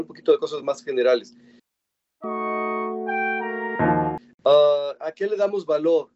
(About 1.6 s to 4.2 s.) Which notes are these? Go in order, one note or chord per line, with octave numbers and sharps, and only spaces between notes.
A3 D#4 F#4 D#5 C#6
G5
A#3 A#4 A#5
D#2 F3 D#4 F#4